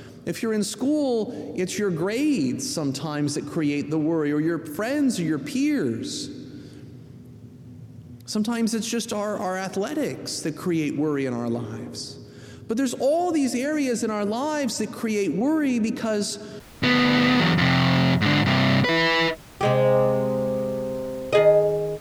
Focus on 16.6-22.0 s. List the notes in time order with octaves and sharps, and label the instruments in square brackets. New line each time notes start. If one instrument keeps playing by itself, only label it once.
[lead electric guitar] D2 B3
E2 F#3
F2 C3
G#2 D3
G2 C3
E4 B4
[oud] C3 G#3 G4
D#3 G#4 D#5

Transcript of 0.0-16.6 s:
If you're in school, it's your grades sometimes that create the worry, or your friends or your peers. Sometimes it's just our, our athletics that create worry in our lives. But there's all these areas in our lives that create worry because